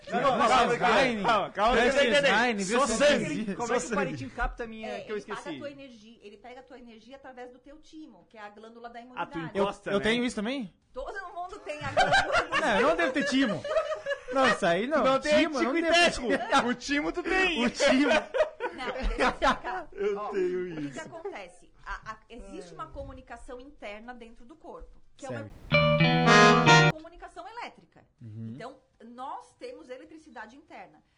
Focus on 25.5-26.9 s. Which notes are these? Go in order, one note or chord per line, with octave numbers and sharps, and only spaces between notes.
D#2 D5
E3 B3
G#3 A#3
D#3 D4 F4 F#4 A#4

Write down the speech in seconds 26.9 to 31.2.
comunicação elétrica. Então, nós temos eletricidade interna.